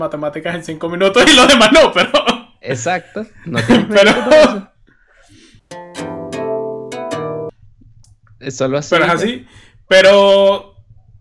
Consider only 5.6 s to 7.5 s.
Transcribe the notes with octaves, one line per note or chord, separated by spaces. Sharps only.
F3
E2 G2 F3 G5 B5
C3 A3 E4 D#5
B3 E4 F#5
G2 A#2 D#3 E4 D5 F#5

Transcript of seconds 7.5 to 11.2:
Es solo así. Pero es así. Pero.